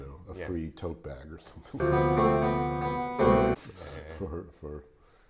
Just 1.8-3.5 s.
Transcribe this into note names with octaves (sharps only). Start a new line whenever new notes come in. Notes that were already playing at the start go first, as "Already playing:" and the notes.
Already playing: D2 C3 F3
B3
A3 C4
B3
B3
C2 B2 G3 A3 C4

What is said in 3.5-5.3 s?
for, for, for